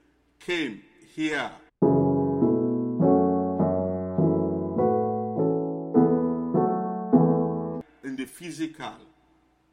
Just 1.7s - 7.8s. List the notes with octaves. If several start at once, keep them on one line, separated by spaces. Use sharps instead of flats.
F#2 C#3 E3
B2 A3 E4
F#2 F#3 A3 C#4 F#4
F#2 F#3 C#4
F#2 E3 A3 E4
A2 A3 F#4 B4
E3 C#4 F#4 A4
E2 E3 B3 E4 A4
F#3 A3 F#4 A4
E2 E3 A3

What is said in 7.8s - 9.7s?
in the physical.